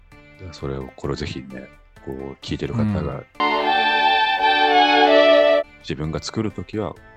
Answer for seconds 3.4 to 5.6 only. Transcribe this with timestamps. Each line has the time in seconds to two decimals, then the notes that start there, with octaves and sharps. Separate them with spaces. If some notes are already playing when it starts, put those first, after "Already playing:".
Already playing: A3 D4 F#4 A4 A#5 C6
3.66 G5 A5
4.38 D4 F#4 A4 G5 A5
4.74 F#5 G#5
5.11 D5 E5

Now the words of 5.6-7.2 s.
自分が作るときは、